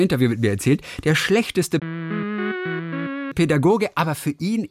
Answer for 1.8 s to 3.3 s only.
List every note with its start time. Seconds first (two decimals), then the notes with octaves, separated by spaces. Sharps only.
1.82 E3
2.10 G#3
2.38 F#4
2.65 E3
2.93 C#4